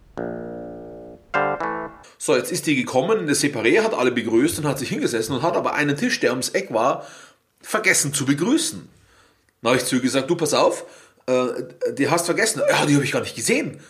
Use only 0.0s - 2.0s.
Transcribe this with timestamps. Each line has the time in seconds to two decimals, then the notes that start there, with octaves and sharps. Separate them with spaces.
0.18 A#1
1.34 D3 G3 C5 F5
1.60 E3 A3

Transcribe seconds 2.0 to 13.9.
So, jetzt ist die gekommen das Separé, hat alle begrüßt und hat sich hingesessen und hat aber einen Tisch, der ums Eck war, vergessen zu begrüßen. Dann habe ich zu ihr gesagt, du pass auf, äh, die hast vergessen. Ja, die habe ich gar nicht gesehen.